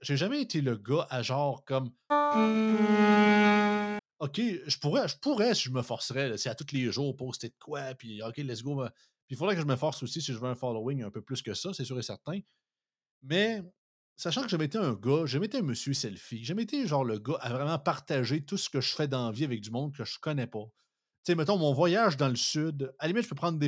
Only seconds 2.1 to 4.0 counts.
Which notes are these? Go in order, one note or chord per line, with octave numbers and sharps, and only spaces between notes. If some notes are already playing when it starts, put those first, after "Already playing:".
Already playing: D4
A3
G#3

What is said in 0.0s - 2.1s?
J'ai jamais été le gars à genre comme